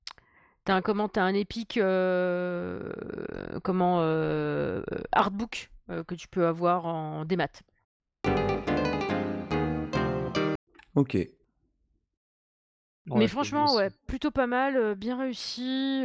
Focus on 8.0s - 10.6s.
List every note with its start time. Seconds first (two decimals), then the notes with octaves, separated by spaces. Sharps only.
8.24 G#1 G2 D3 G3 B3 G4
8.37 G#4
8.49 G4
8.67 D#2 D3 G#3 B3 D4 F4
8.77 C5
8.85 B4
8.93 G#4
9.01 G4
9.09 G2 F3 G#3 C4 F4
9.51 D#2 D#3 B3 G#4
9.93 D2 C3 F3 C4 C5
10.35 D#3 G3 D5